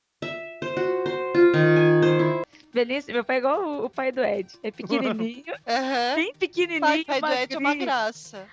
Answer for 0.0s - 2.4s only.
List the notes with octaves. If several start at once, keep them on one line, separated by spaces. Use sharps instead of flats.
E5
C5
F#4
C5
F4
D#3
G#5
C5
E4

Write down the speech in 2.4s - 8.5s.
Velhinho, assim, meu pai é igual o, o pai do Ed. É pequenininho, Aham. bem pequenininho, Pai, pai do Ed é uma magrinho. graça.